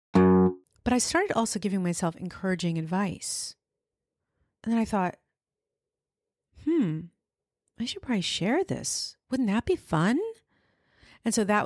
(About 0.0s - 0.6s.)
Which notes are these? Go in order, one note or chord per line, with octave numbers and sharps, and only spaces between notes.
F#2